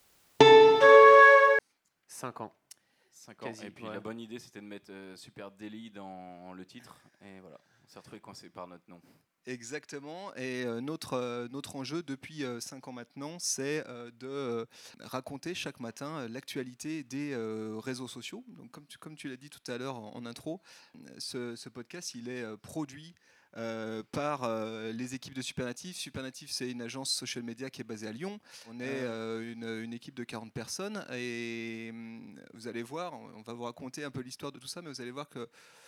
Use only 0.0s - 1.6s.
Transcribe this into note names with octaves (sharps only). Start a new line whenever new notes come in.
A4
C#5